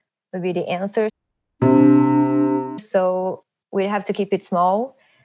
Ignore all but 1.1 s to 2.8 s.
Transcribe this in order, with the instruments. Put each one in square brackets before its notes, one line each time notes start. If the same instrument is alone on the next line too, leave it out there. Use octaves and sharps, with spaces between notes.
[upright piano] C3 [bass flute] D4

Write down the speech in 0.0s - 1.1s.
would be the answer.